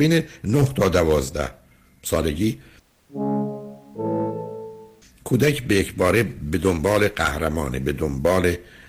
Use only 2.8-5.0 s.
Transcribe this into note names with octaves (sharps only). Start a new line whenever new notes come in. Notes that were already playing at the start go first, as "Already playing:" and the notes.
C#3 G#3
A2 E3 G#3 A4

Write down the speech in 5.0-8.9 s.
کودک به باره به دنبال قهرمانه به دنبال